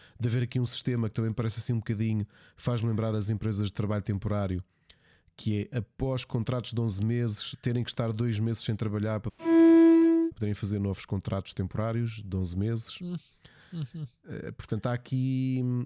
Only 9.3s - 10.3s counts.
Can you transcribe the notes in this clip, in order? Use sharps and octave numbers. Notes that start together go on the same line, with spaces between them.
E4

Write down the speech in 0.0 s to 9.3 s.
de haver aqui um sistema que também parece assim um bocadinho, faz-me lembrar as empresas de trabalho temporário, que é após contratos de 11 meses, terem que estar dois meses sem trabalhar para